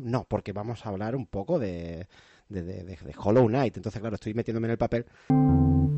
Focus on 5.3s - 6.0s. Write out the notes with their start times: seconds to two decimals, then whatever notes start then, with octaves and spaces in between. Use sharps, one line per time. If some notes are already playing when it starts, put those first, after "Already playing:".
Already playing: D3 C4
5.49 E2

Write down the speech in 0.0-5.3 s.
No, porque vamos a hablar un poco de, de, de, Hollow Knight. Entonces, claro, estoy metiéndome en el papel